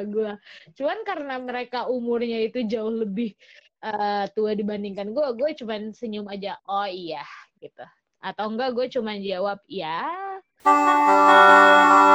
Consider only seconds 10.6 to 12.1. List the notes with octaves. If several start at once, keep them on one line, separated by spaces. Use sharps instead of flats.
D4 G4
F#4
G3 G4
F#4
D4
G3